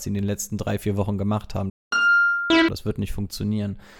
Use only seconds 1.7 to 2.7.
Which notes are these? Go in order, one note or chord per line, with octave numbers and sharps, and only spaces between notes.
F6
E4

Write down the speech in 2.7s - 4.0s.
Das wird nicht funktionieren.